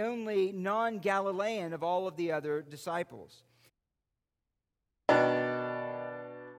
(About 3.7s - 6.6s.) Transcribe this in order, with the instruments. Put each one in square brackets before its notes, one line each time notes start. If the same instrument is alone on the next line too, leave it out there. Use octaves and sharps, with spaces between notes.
[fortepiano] B2 D4 [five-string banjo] D#3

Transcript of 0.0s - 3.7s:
only non Galilean of all of the other disciples.